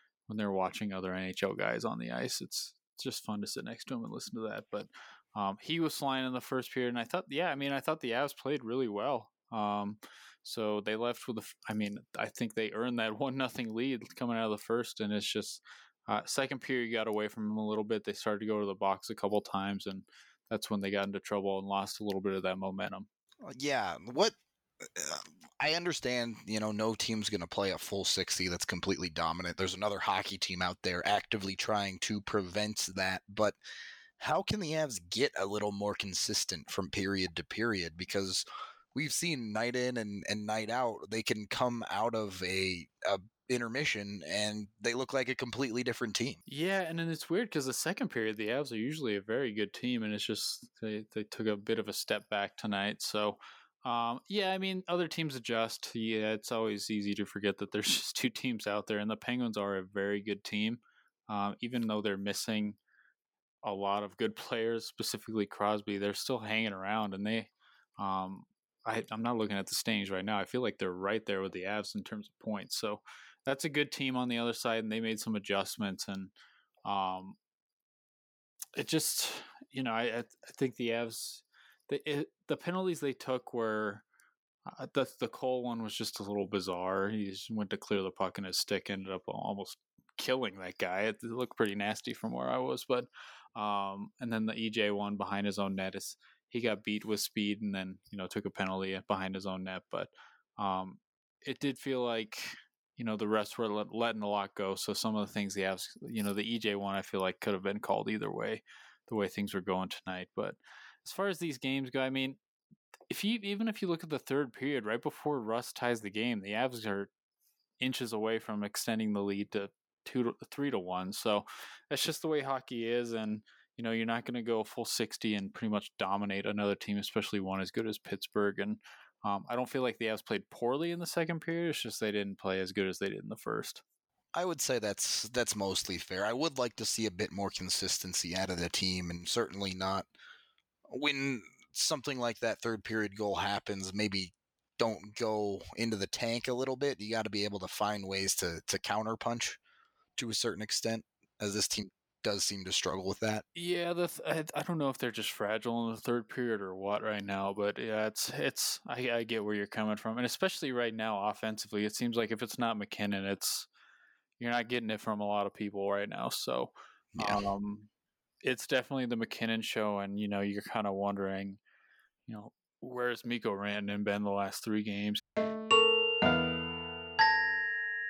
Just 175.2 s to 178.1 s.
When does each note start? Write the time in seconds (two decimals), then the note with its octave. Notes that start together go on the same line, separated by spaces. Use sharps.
175.37 A3 D#5
175.71 A4 A#4 C#6 F7
176.22 E2 B3 D#5 F5
177.19 A5 G#6 A#6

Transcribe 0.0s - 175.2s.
when they're watching other NHL guys on the ice. It's it's just fun to sit next to him and listen to that. But um, he was flying in the first period, and I thought, yeah, I mean, I thought the Avs played really well. Um, so they left with a, I mean, I think they earned that one nothing lead coming out of the first, and it's just uh, second period got away from them a little bit. They started to go to the box a couple times, and that's when they got into trouble and lost a little bit of that momentum. Uh, yeah, what uh, I understand, you know, no team's going to play a full 60 that's completely dominant. There's another hockey team out there actively trying to prevent that, but how can the Avs get a little more consistent from period to period? Because we've seen night in and, and night out, they can come out of a, a intermission and they look like a completely different team. Yeah, and then it's weird because the second period, the Avs are usually a very good team, and it's just they, they took a bit of a step back tonight. So, um, yeah, I mean, other teams adjust. Yeah, it's always easy to forget that there's just two teams out there, and the Penguins are a very good team, um, even though they're missing a lot of good players, specifically Crosby. They're still hanging around, and they um, I, am not looking at the standings right now. I feel like they're right there with the Avs in terms of points. So that's a good team on the other side, and they made some adjustments. And um, it just, you know, I, I think the Avs, the it, the penalties they took were uh, the the Cole one was just a little bizarre. He just went to clear the puck, and his stick ended up almost killing that guy. It, it looked pretty nasty from where I was, but um, and then the EJ one behind his own net is he got beat with speed and then you know took a penalty behind his own net. But um, it did feel like you know the rest were let, letting a lot go. So some of the things the Avs, you know, the EJ one, I feel like could have been called either way, the way things were going tonight. But as far as these games go, I mean, if you even if you look at the third period, right before Rust ties the game, the Avs are inches away from extending the lead to two to three to one. So that's just the way hockey is, and you know, you're not going to go full 60 and pretty much dominate another team, especially one as good as Pittsburgh. And um, I don't feel like the Avs played poorly in the second period. It's just they didn't play as good as they did in the first. I would say that's that's mostly fair. I would like to see a bit more consistency out of the team, and certainly not when something like that third period goal happens. Maybe don't go into the tank a little bit. You got to be able to find ways to to counter punch to a certain extent, as this team does seem to struggle with that. Yeah, the th- I, I don't know if they're just fragile in the third period or what right now, but yeah, it's it's I, I get where you're coming from, and especially right now offensively, it seems like if it's not MacKinnon, it's you're not getting it from a lot of people right now. So, yeah. um, it's definitely the MacKinnon show, and you know you're kind of wondering, you know, where's Mikko Rantanen been the last three games?